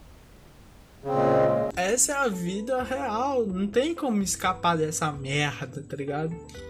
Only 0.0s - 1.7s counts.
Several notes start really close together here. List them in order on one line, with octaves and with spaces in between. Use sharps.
C#3 C4 A#2 G#3